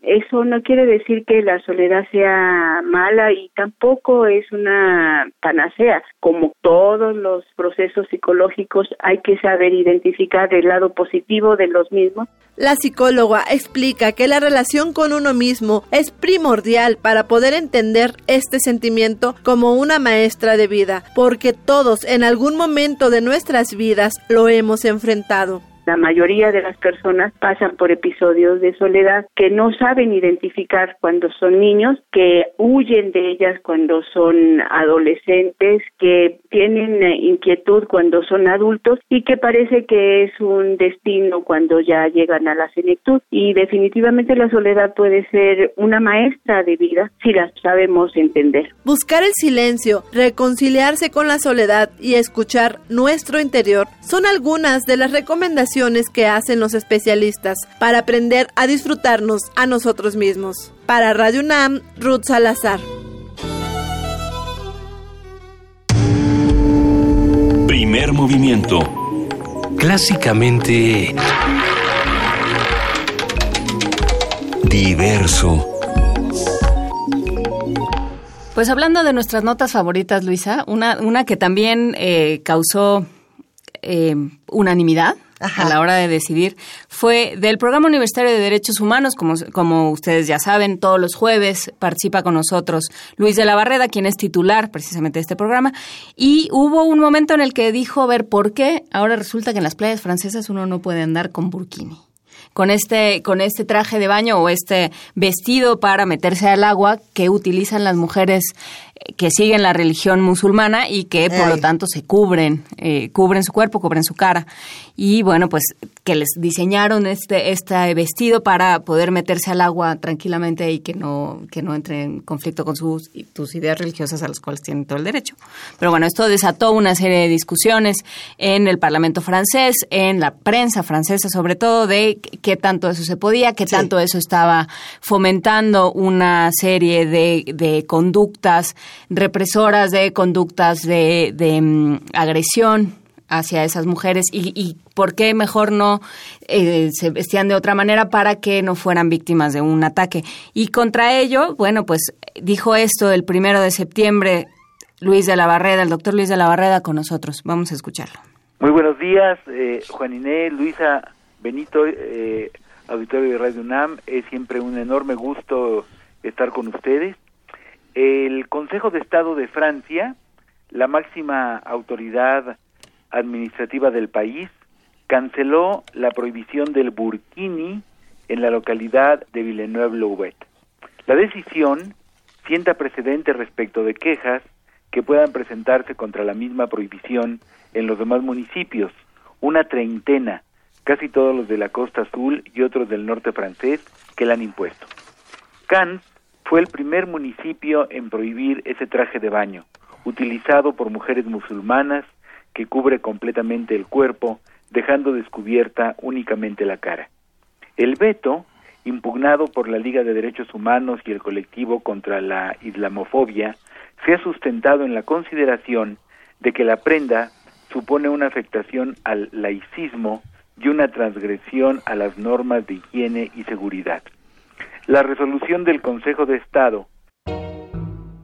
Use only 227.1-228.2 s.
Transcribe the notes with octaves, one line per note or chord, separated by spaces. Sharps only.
C2 F2 D#4 F#4 A#4
G#1 E3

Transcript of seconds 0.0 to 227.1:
Eso no quiere decir que la soledad sea mala y tampoco es una panacea. Como todos los procesos psicológicos hay que saber identificar el lado positivo de los mismos. La psicóloga explica que la relación con uno mismo es primordial para poder entender este sentimiento como una maestra de vida, porque todos en algún momento de nuestras vidas lo hemos enfrentado. La mayoría de las personas pasan por episodios de soledad que no saben identificar cuando son niños, que huyen de ellas cuando son adolescentes, que tienen eh, inquietud cuando son adultos y que parece que es un destino cuando ya llegan a la senectud. Y definitivamente la soledad puede ser una maestra de vida si la sabemos entender. Buscar el silencio, reconciliarse con la soledad y escuchar nuestro interior son algunas de las recomendaciones que hacen los especialistas para aprender a disfrutarnos a nosotros mismos. Para Radio UNAM, Ruth Salazar. Primer movimiento. Clásicamente... Diverso. Pues hablando de nuestras notas favoritas, Luisa, una, una que también eh, causó eh, unanimidad a la hora de decidir fue del Programa Universitario de Derechos Humanos, como, como ustedes ya saben, todos los jueves participa con nosotros Luis de la Barreda, quien es titular precisamente de este programa, y hubo un momento en el que dijo, ver, ¿por qué ahora resulta que en las playas francesas uno no puede andar con burkini? Con este, con este traje de baño o este vestido para meterse al agua que utilizan las mujeres que siguen la religión musulmana y que por lo tanto se cubren, eh, cubren su cuerpo, cubren su cara. Y bueno, pues que les diseñaron este, este vestido para poder meterse al agua tranquilamente y que no, que no entre en conflicto con sus, tus ideas religiosas a las cuales tienen todo el derecho. Pero bueno, esto desató una serie de discusiones en el Parlamento francés, en la prensa francesa sobre todo, de qué tanto eso se podía, qué tanto eso estaba fomentando una serie de, de conductas represoras de conductas de, de mm, agresión hacia esas mujeres y, y, por qué mejor no eh, se vestían de otra manera para que no fueran víctimas de un ataque. Y contra ello, bueno, pues dijo esto el primero de septiembre Luis de la Barreda, el doctor Luis de la Barreda con nosotros. Vamos a escucharlo. Muy buenos días, eh, Juan Inés, Luisa, Benito, eh, auditorio de Radio UNAM. Es siempre un enorme gusto estar con ustedes el Consejo de Estado de Francia, la máxima autoridad administrativa del país, canceló la prohibición del burkini en la localidad de Villeneuve-Loubet. La decisión sienta precedente respecto de quejas que puedan presentarse contra la misma prohibición en los demás municipios, una treintena, casi todos los de la costa azul y otros del norte francés, que la han impuesto. Cannes fue el primer municipio en prohibir ese traje de baño, utilizado por mujeres musulmanas que cubre completamente el cuerpo, dejando descubierta únicamente la cara. El veto, impugnado por la Liga de Derechos Humanos y el colectivo contra la islamofobia, se ha sustentado en la consideración de que la prenda supone una afectación al laicismo y una transgresión a las normas de higiene y seguridad. La resolución del Consejo de Estado